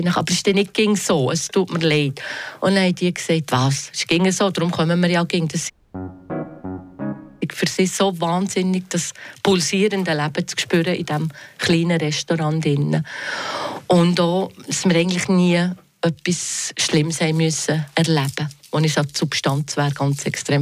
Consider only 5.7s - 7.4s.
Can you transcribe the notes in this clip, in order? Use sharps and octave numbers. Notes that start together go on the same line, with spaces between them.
F#2
D#3 F#3 B3 E4
F#2
C#3 G#3 D#4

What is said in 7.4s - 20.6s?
ist für sie so wahnsinnig, das pulsierende Leben zu spüren in diesem kleinen Restaurant. Drin. Und auch, dass wir eigentlich nie etwas Schlimmes haben müssen erleben wo ich sage, die Substanz wäre ganz extrem.